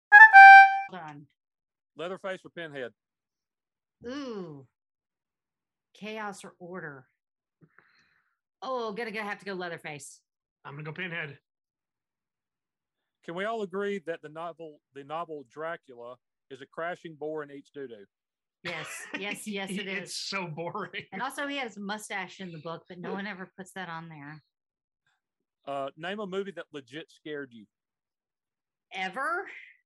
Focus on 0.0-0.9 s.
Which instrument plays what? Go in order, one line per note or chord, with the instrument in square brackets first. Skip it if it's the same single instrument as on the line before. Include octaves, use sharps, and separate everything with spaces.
[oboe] G#5
A5
G5